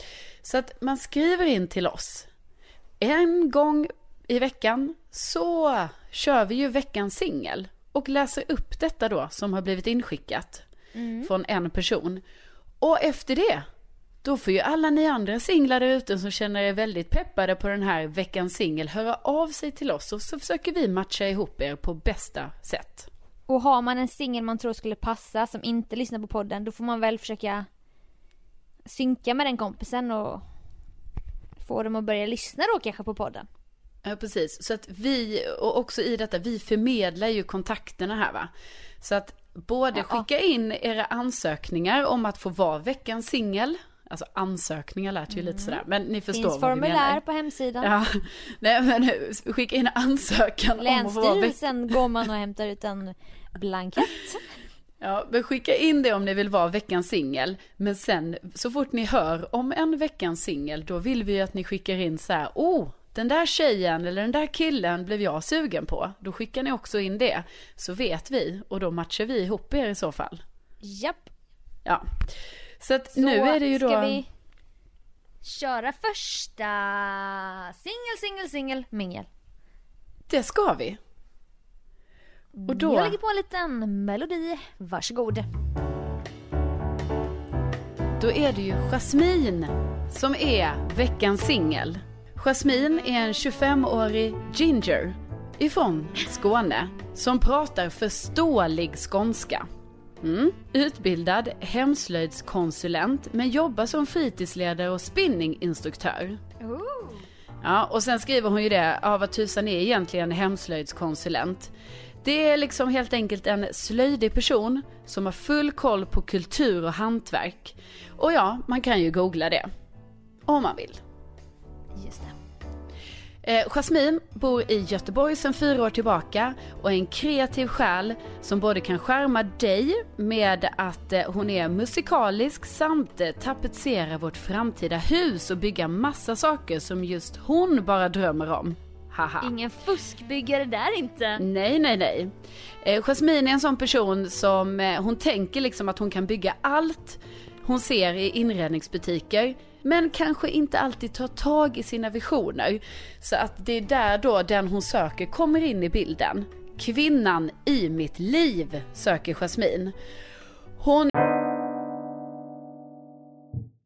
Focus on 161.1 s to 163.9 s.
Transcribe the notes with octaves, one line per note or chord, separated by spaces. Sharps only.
D3 B3 D#4 B4 C5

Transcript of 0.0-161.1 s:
Så att man skriver in till oss. En gång i veckan så kör vi ju veckans singel. Och läser upp detta då som har blivit inskickat från en person. Och efter det, då får ju alla ni andra singlar där ute som känner er väldigt peppade på den här veckans singel höra av sig till oss. Och så försöker vi matcha ihop er på bästa sätt. Och har man en singel man tror skulle passa som inte lyssnar på podden, då får man väl försöka synka med den kompisen och få dem att börja lyssna då kanske på podden. Ja, precis. Så att vi, och också i detta, vi förmedlar ju kontakterna här va. Så att både skicka in era ansökningar om att få vara veckans singel. Alltså ansökningar lät ju lite sådär, men ni förstår Mm. Finns vad vi formulär menar. på hemsidan. Ja, nej men skicka in ansökan om att få vara veckans Länsstyrelsen går man och hämtar ut en blankett. Ja, men skicka in det om ni vill vara veckans singel. Men sen så fort ni hör om en veckans singel, då vill vi ju att ni skickar in så här, oh, den där tjejen eller den där killen blev jag sugen på. Då skickar ni också in det. Så vet vi och då matchar vi ihop er i så fall. Japp. Ja. Så att Så nu är det ju då... ska vi köra första singel, singel, singel, mingel. Det ska vi. Och då... Jag lägger på en liten melodi. Varsågod. Då är det ju Jasmine som är veckans singel. Jasmine är en 25-årig ginger ifrån Skåne som pratar förståelig skånska. Mm. Utbildad hemslöjdskonsulent men jobbar som fritidsledare och spinninginstruktör. Ja, och sen skriver hon ju det, ja vad tusan är egentligen hemslöjdskonsulent? Det är liksom helt enkelt en slöjdig person som har full koll på kultur och hantverk. Och ja, man kan ju googla det. Om man vill. Just det. Eh, Jasmine bor i Göteborg sedan fyra år tillbaka och är en kreativ själ som både kan skärma dig med att eh, hon är musikalisk samt eh, tapetsera vårt framtida hus och bygga massa saker som just hon bara drömmer om. Haha. Ingen fuskbyggare där inte. Nej, nej, nej. Eh, Jasmine är en sån person som eh, hon tänker liksom att hon kan bygga allt hon ser i inredningsbutiker. Men kanske inte alltid tar tag i sina visioner. Så att det är där då den hon söker kommer in i bilden. Kvinnan i mitt liv söker Jasmine. Hon